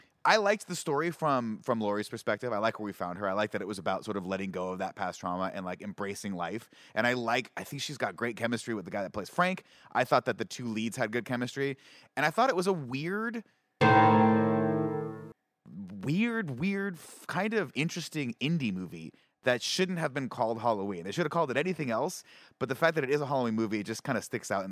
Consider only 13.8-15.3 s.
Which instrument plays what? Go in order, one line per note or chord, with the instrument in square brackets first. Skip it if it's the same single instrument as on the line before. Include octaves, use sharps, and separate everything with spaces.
[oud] A2 D#3 C5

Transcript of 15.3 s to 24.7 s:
weird weird kind of interesting indie movie that shouldn't have been called Halloween. They should have called it anything else, but the fact that it is a Halloween movie just kind of sticks out in